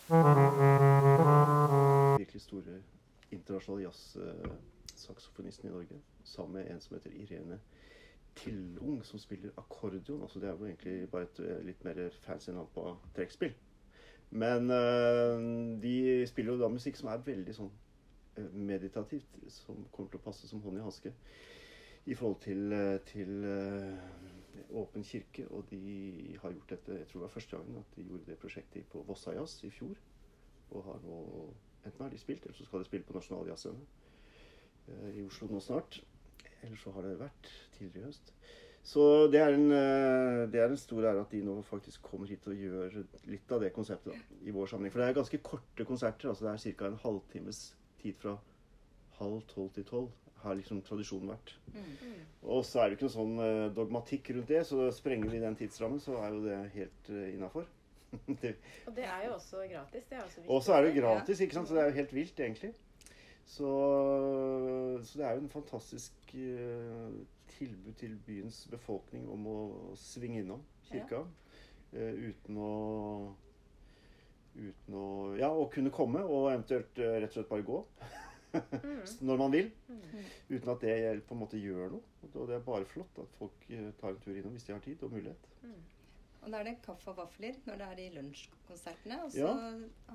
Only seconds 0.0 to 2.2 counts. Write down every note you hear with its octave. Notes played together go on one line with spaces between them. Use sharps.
E3
D3
C#3
C#3
C#3
C#3
E3
D3
D3
C#3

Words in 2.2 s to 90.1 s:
virkelig store internasjonale jazzsaksofonistene i Norge, sammen med en som heter Irene Tillung, som spiller akkordeon. Altså det er jo egentlig bare et eh, litt mer fancy navn på trekkspill. Men eh, de spiller jo da musikk som er veldig sånn eh, meditativt, som kommer til å passe som hånd i hanske i forhold til, eh, til Åpen kirke. Og de har gjort dette jeg tror det var første gangen at de gjorde det prosjektet på Vossa Jazz i fjor. Og har nå Enten har de spilt, eller så skal de spille på Nasjonal Jazzscene eh, i Oslo nå snart. Eller så har det vært tidligere i høst. Så det er, en, eh, det er en stor ære at de nå faktisk kommer hit og gjør litt av det konseptet da, i vår sammenheng. For det er ganske korte konserter. altså Det er ca. en halvtimes tid fra halv tolv til tolv. Har liksom tradisjonen vært. Mm. Og så er det ikke noe sånn eh, dogmatikk rundt det, så sprenger vi den tidsrammen, så er jo det helt uh, innafor. Og det er jo også gratis. Det er også viktig. og så er det gratis, ikke sant? så det er jo helt vilt, egentlig. Så, så det er jo en fantastisk uh, tilbud til byens befolkning om å svinge innom kirka. eh, uten å Uten å Ja, å kunne komme, og eventuelt uh, rett og slett bare gå. Når man vil. Uten at det på en måte gjør noe. Og det er bare flott at folk tar en tur innom hvis de har tid og mulighet. Og da er det kaffe og vafler når det er de lunsjkonsertene. Og så Ja.